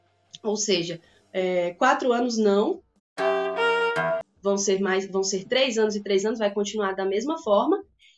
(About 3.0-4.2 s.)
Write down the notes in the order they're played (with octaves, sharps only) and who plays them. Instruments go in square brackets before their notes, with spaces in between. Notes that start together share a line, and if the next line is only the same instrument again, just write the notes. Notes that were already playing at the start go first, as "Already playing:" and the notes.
[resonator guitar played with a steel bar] F#2 [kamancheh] G4
[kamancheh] A#4
[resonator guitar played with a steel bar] E2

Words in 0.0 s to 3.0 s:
ou seja, é, quatro anos não,